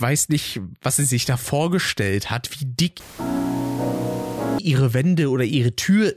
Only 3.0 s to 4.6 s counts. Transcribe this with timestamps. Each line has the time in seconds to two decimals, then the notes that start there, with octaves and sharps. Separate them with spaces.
3.19 B1 B2 F#3 C#4 E4
3.78 A#2 F#3 B3 D#4
4.38 A#2 G#3 C#4 E4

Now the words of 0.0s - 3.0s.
weiß nicht, was sie sich da vorgestellt hat, wie dick